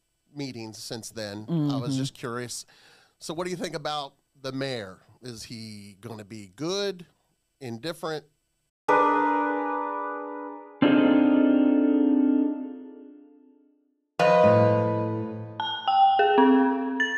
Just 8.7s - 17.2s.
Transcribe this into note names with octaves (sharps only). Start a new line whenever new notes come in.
D4 G#4 A#4 B4
C4 D4 D#4 F4 G#4 A4
F3 B4 D#5
A2
A5
G5
G#4
C4
A6